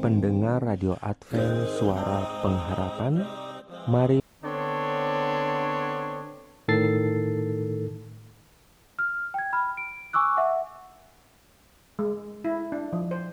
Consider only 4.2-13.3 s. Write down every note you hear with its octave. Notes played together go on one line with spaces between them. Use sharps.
D3 B3 C4 D4 C#5
A2 D#3 A4 A6 C7
F6
G5 G#6
B5 F6
D7
G#5 C#6 D6 E6 F#6
E5 F#5
G#3
E4
D4
F3
C5